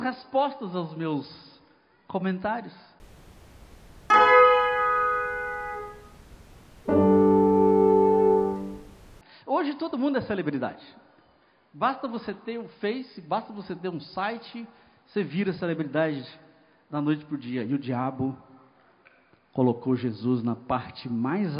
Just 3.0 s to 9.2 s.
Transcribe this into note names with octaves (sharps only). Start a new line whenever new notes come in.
G#4 B4
G2 D4 G4 A4